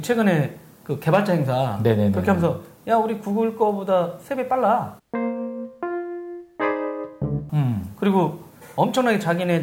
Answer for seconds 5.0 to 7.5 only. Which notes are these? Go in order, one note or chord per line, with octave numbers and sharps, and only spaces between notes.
A#3 C5
F4
D#4 G#4 C5 D5 B5 D#6
C#2 D3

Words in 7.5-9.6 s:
음, 그리고 엄청나게 자기네